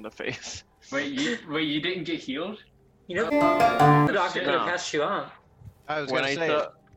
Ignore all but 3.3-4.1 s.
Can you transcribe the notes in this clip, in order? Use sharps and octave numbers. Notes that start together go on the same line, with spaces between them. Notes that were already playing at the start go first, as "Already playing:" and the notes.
Already playing: D4 D5
F3 E5
A#3 F5
D3 F#5